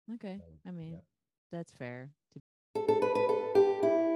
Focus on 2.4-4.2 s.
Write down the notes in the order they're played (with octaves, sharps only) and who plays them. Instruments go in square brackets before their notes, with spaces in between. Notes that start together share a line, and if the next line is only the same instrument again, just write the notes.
[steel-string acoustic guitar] A4
A4
B4
B4
A4
G4
E4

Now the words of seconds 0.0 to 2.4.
Okay. Was- I mean, yeah. that's fair. To